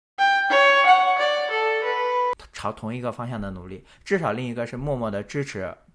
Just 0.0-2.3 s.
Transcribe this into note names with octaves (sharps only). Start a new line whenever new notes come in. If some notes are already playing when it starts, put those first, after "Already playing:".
G5
C#5
F#5
D5
A4
B4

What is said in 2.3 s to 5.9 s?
朝同一个方向的努力。至少另一个是默默的支持，